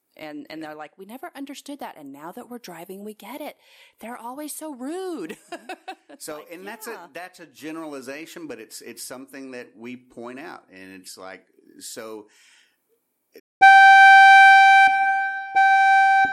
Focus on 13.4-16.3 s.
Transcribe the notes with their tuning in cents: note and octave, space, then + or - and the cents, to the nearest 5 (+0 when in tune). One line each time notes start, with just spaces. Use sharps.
G5 -10
G5 -15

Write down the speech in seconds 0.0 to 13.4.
And and they're like, we never understood that, and now that we're driving, we get it. They're always so rude. Mm-hmm. So, and that's yeah. a that's a generalization, but it's it's something that we point out, and it's like so.